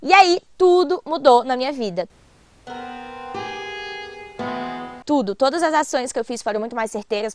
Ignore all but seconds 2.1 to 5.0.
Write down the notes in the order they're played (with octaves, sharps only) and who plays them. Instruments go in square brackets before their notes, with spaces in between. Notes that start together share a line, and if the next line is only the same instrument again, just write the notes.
[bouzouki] B3 A#4 [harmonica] C4
[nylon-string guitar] G4 [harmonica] G#4
[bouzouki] E3 [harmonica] F#3 G#3 C4 [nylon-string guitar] B3